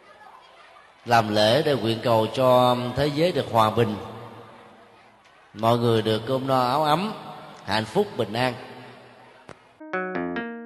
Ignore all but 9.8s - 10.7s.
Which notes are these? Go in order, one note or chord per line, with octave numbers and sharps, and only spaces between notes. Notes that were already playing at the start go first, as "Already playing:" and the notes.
Already playing: D#4
F#3
F2
A#3